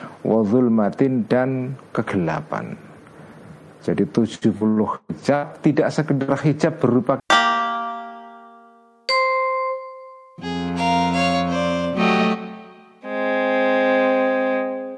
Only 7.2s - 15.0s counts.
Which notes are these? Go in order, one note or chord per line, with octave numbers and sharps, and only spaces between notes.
A#3 G4
C5 C6
F2 G#4
A#4 F5
C#5 F5
C5 D5
F#3 A3 F#4 G4 D#5
G#3 C4